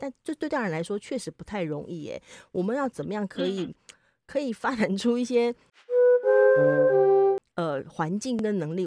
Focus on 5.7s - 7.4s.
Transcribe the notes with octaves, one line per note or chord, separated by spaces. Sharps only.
B4
G#4 C5
D3
G4